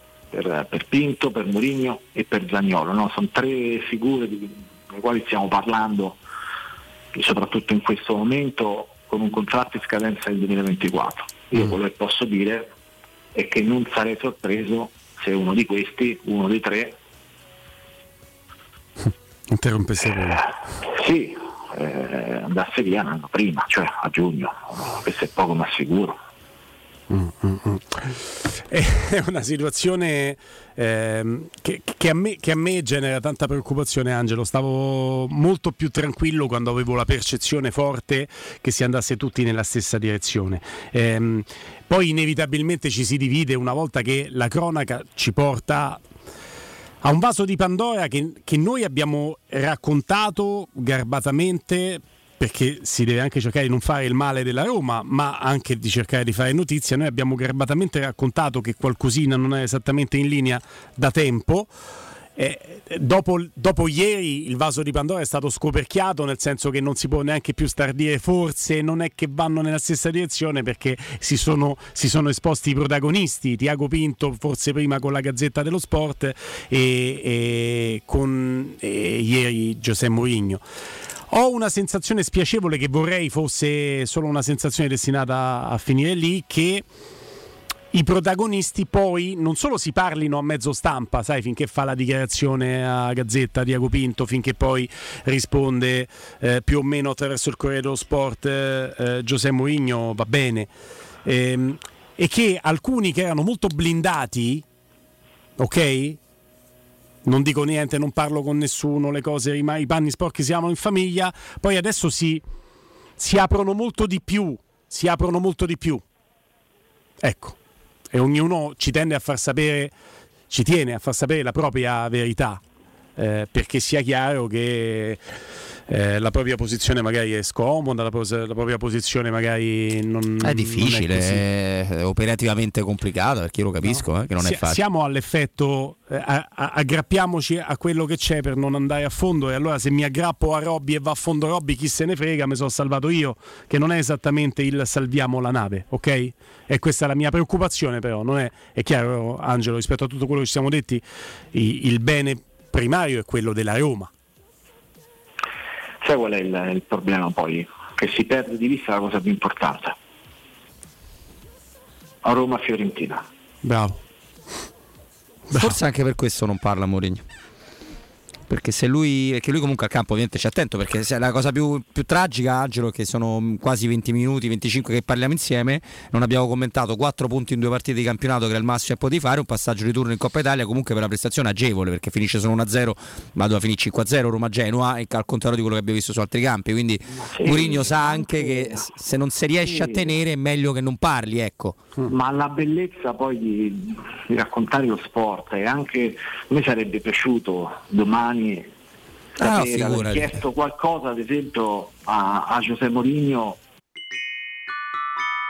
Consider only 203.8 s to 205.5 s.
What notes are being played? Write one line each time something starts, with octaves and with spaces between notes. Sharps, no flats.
C7 F#7
A#6 C7 C#7 D#7 F#7
D6 F#6 A6
D6 E6 B6
B5 D#6 A6 C#7 G7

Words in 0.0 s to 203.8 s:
per, per Pinto, per Mourinho e per Zagnolo, no? sono tre figure di, delle quali stiamo parlando soprattutto in questo momento con un contratto in scadenza nel 2024. Io mm. quello che posso dire è che non sarei sorpreso interrompasse uno di questi, uno dei tre. Interrompesse pure. Sì, eh, andasse via un anno prima, cioè a giugno, questo è poco ma sicuro. Mm, mm, mm. È una situazione ehm, che, che, a me, che, a me, genera tanta preoccupazione, Angelo. Stavo molto più tranquillo quando avevo la percezione forte che si andasse tutti nella stessa direzione. Ehm, poi inevitabilmente ci si divide una volta che la cronaca ci porta a un vaso di Pandora che, che noi abbiamo raccontato garbatamente perché si deve anche cercare di non fare il male della Roma, ma anche di cercare di fare notizia. Noi abbiamo garbatamente raccontato che qualcosina non è esattamente in linea da tempo. Eh, dopo, dopo, ieri il vaso di Pandora è stato scoperchiato, nel senso che non si può neanche più stardire, forse non è che vanno nella stessa direzione perché si sono, si sono esposti i protagonisti, Tiago Pinto forse prima con la Gazzetta dello Sport e, e con e ieri Giuseppe Mourinho. Ho una sensazione spiacevole che vorrei fosse solo una sensazione destinata a finire lì, che i protagonisti poi non solo si parlino a mezzo stampa, sai, finché fa la dichiarazione a Gazzetta di Agopinto, finché poi risponde eh, più o meno attraverso il Corriere dello Sport eh, eh Giuseppe Mourinho, va bene, ehm, e che alcuni che erano molto blindati, ok? non dico niente, non parlo con nessuno, le cose, i, i panni sporchi si amano in famiglia, poi adesso si, si aprono molto di più, si aprono molto di più. Ecco, e ognuno ci tende a far sapere, ci tiene a far sapere la propria verità, eh, perché sia chiaro che eh, la propria posizione magari è scomoda, la, pos- la propria posizione magari non è difficile, non è, è, operativamente complicata perché io lo capisco no. eh, che non si- è facile. Siamo all'effetto, eh, a- a- aggrappiamoci a quello che c'è per non andare a fondo e allora se mi aggrappo a Robby e va a fondo Robby chi se ne frega, mi sono salvato io, che non è esattamente il salviamo la nave, ok? E questa è la mia preoccupazione però, non è, è chiaro Angelo, rispetto a tutto quello che ci siamo detti, i- il bene primario è quello della Roma Sai qual è il, il problema poi? Che si perde di vista la cosa più importante. A Roma-Fiorentina. Bravo. Bravo. Forse anche per questo non parla Mourinho perché se lui, perché lui comunque al campo ovviamente c'è attento perché la cosa più, più, tragica Angelo che sono quasi 20 minuti 25 che parliamo insieme non abbiamo commentato 4 punti in due partite di campionato che era il massimo che potevi fare un passaggio di turno in Coppa Italia comunque per la prestazione agevole perché finisce solo 1-0 ma doveva finire 5-0 Roma-Genoa e al contrario di quello che abbiamo visto su altri campi. Quindi sì, Mourinho sa anche che se non si riesce sì. a tenere è meglio che non parli ecco. Ma la bellezza poi di, di raccontare lo sport e anche a me sarebbe piaciuto domani domani ah, aver chiesto qualcosa ad esempio a, a Giuseppe Mourinho